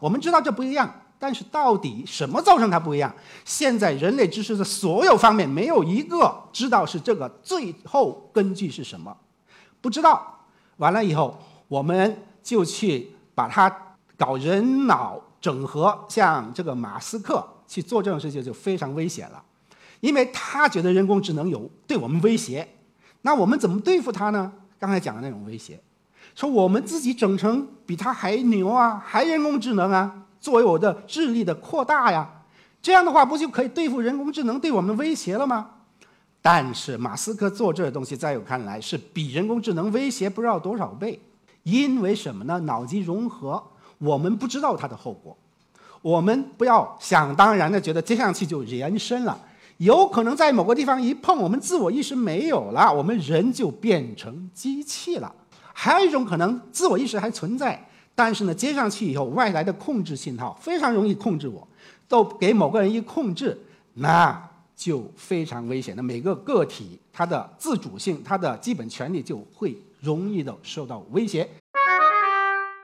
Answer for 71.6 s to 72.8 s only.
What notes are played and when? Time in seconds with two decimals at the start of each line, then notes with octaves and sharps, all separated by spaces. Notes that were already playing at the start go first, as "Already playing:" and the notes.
71.76 C#5
71.87 F#4
71.99 D#5
72.11 G#4
72.22 G4